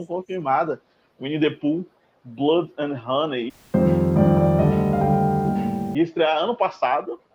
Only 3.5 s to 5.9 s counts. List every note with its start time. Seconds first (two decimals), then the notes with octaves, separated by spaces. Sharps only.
3.74 F2 D#3 G3 C4 C5
4.16 F2 D#3 G3 C4 D5
4.37 D5
4.59 D2 D3 G3 D#5
4.93 F5
5.01 D2 D3 G3 G5
5.44 A2 G3 A#3